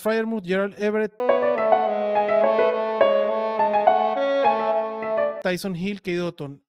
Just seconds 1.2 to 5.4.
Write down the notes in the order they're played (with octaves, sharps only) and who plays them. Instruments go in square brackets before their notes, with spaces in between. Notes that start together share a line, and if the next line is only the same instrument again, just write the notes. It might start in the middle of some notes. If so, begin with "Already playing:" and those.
Already playing: [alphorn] B3
[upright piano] C#5
D5
[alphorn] A3 [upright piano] E5
[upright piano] F#5
[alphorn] G#3
[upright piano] G#5
E5
[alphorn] A3 [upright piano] C#5
[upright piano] B4
[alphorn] A3
[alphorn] G#3 [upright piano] C#5
[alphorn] A3
[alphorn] G#3 [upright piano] A5
[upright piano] G#5
[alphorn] A3 [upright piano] F#5
[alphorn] C#4
[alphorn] A3 [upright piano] G#5
[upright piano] E5
[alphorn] A3
[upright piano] E5
D5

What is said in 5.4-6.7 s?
Tyson Hill, Kate Otton.